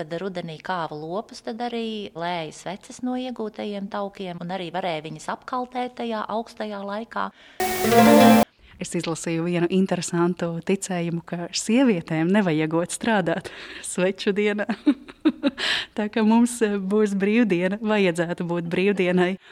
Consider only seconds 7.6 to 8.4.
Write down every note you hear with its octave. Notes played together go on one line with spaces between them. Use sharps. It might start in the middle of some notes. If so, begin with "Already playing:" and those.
Already playing: F#4
A3
A#3
C4
D4
C4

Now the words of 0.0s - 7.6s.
kad rudenī kāva lopus, tad arī lēja sveces no iegūtajiem taukiem, un arī varēja viņas apkaltēt tajā augstajā laikā.